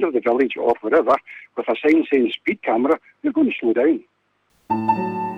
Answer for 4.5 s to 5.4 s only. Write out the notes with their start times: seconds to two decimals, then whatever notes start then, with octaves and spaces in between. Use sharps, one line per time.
4.70 A2 A5
4.88 A5
4.96 F#3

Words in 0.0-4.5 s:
of the village or wherever with a sign saying speed camera, they're going to slow down.